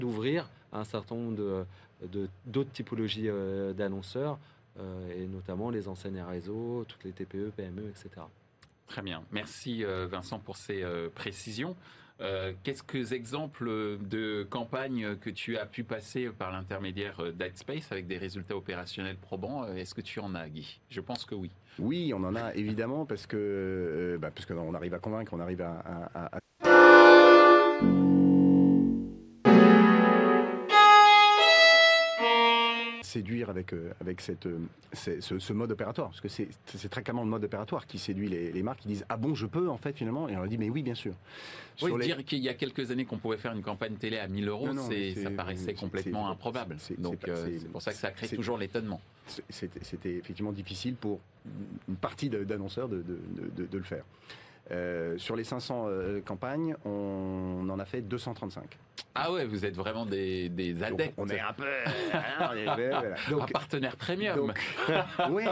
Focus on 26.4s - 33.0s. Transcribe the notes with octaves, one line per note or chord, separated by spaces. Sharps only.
G#2 D4 F4 B4
F#1
F#3 G3 A3 B3 G#4
G#4
E5
A#3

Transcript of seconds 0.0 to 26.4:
d'ouvrir un certain nombre d'autres typologies euh, d'annonceurs, et notamment les enseignes à réseau, toutes les TPE, PME, etc. Très bien. Merci Vincent pour ces précisions. Quelques exemples de campagnes que tu as pu passer par l'intermédiaire d'AdSpace avec des résultats opérationnels probants. Est-ce que tu en as, Guy? Je pense que oui. Oui, on en a évidemment parce que euh, bah, parce que on arrive à convaincre, on arrive à,